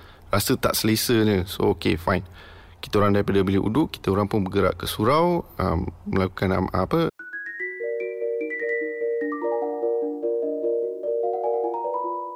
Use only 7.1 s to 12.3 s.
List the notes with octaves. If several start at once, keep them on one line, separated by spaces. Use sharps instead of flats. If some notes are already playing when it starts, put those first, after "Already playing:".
F#6
G#6
A#6
F#4 B6
A#4 D5
F#4 D7
A#4 D5
D#4 D7
B6
A#4 D5 A#6
B6
D#4
A#4 D5
D4 A#6
D6
F4 A#4 D5 A#5
G#5
D4 F#5
F4 A#4 D5
D4
F4 A#4 D5
D4 D#5
F4 A#4 D5
F#4
A#4 D5
F#4 F5
F#5
A#4 D5 G#5
F#5
F4 G#5
A#5
B4 D5
B5
F4